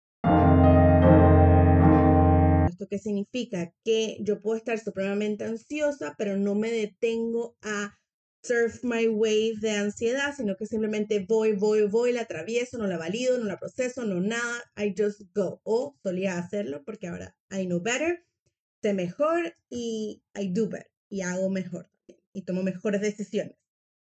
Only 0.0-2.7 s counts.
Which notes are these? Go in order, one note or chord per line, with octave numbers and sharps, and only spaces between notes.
F2 C3 D#3 F5
D#5
F2 C3 D#3 C5
F2 D#3